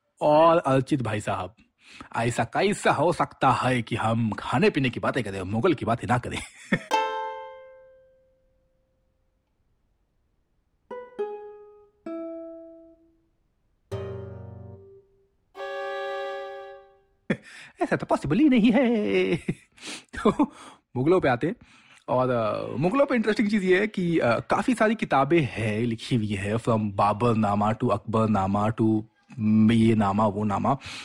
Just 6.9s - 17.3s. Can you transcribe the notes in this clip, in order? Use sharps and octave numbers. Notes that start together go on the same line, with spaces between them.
A4 C5
B4
G#4
E4
F#2 A#2 G4 D#5
G4 C#5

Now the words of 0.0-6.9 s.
और अर्चित भाई साहब ऐसा कैसा हो सकता है कि हम खाने पीने की बातें करें मुगल की बातें ना करें?